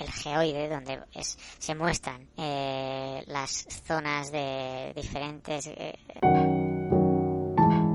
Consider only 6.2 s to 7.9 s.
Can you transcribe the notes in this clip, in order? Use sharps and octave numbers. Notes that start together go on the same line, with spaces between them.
F#2 D#3 F#3 F#5
F#2 D#3 F#3
G#2 E3 A5